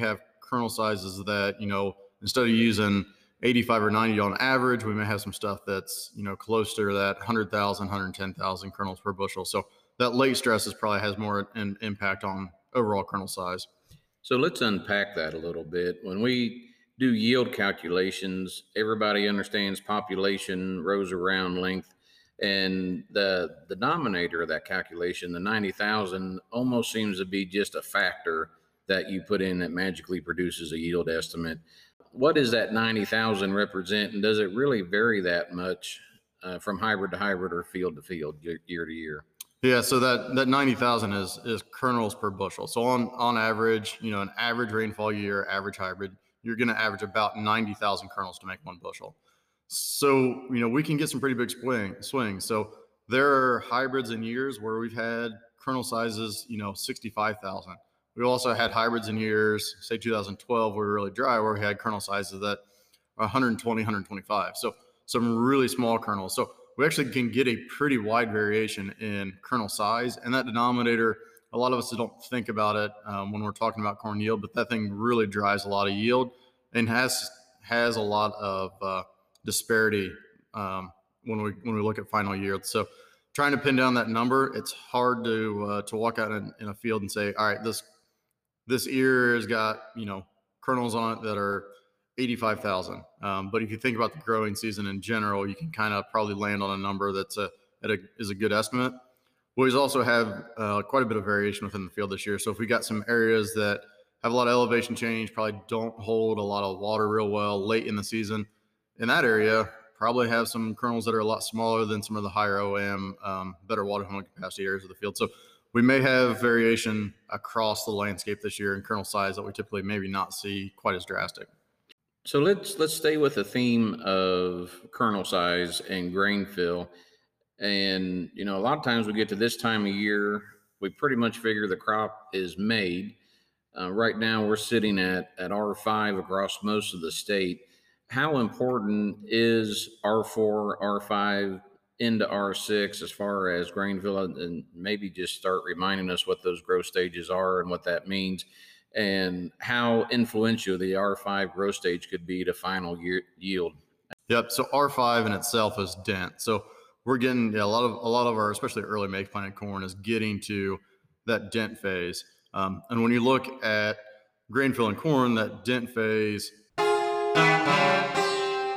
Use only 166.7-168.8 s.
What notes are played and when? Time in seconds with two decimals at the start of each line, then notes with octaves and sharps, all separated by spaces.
166.78 F4 G#4
167.35 D#3 B3
167.65 C#3 F3 G3
168.15 C4 G4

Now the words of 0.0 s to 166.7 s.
have kernel sizes that you know instead of using 85 or 90 on average. We may have some stuff that's, you know, closer to that 100,000, 110,000 kernels per bushel. So that late stress is probably has more an impact on overall kernel size. So let's unpack that a little bit. When we do yield calculations, everybody understands population, rows around length, and the the denominator of that calculation, the 90,000, almost seems to be just a factor that you put in that magically produces a yield estimate what does that 90,000 represent? And does it really vary that much uh, from hybrid to hybrid or field to field year, to year? Yeah, so that that 90,000 is is kernels per bushel. So on on average, you know, an average rainfall year, average hybrid, you're going to average about 90,000 kernels to make one bushel. So, you know, we can get some pretty big swing swings. So there are hybrids in years where we've had kernel sizes, you know, 65,000. We also had hybrids in years, say 2012, where we were really dry, where we had kernel sizes that are 120, 125. So some really small kernels. So we actually can get a pretty wide variation in kernel size. And that denominator, a lot of us don't think about it um, when we're talking about corn yield, but that thing really drives a lot of yield and has has a lot of uh, disparity um, when we when we look at final yield. So trying to pin down that number, it's hard to uh, to walk out in, in, a field and say, all right, this this ear has got you know kernels on it that are 85,000. Um, but if you think about the growing season in general, you can kind of probably land on a number that's a, a is a good estimate. We also have uh, quite a bit of variation within the field this year. So if we got some areas that have a lot of elevation change, probably don't hold a lot of water real well late in the season, in that area, probably have some kernels that are a lot smaller than some of the higher OM, um, better water holding capacity areas of the field. So we may have variation across the landscape this year in kernel size that we typically maybe not see quite as drastic. So let's let's stay with the theme of kernel size and grain fill. And you know, a lot of times we get to this time of year, we pretty much figure the crop is made. Uh, right now, we're sitting at at R5 across most of the state. How important is R4, R5 into R6 as far as grain fill, and maybe just start reminding us what those growth stages are and what that means? and how influential the R5 growth stage could be to final year, yield. Yep. So R5 in itself is dent. So we're getting yeah, a lot of a lot of our, especially early make planted corn, is getting to that dent phase. Um, and when you look at grain filling corn, that dent phase